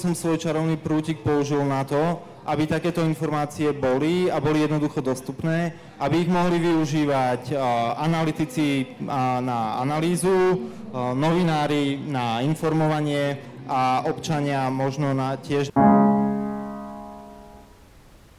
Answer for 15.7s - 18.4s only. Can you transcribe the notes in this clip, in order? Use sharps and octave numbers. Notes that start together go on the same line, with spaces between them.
C#3 G#3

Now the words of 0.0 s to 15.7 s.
som svoj čarovný prútik použil na to, aby takéto informácie boli a boli jednoducho dostupné, aby ich mohli využívať analytici na analýzu, novinári na informovanie a občania možno na, tiež